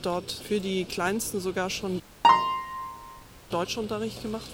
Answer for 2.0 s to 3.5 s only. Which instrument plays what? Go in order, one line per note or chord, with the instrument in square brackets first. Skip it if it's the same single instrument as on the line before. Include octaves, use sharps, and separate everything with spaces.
[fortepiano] A#5 C6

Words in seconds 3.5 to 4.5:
Deutschunterricht gemacht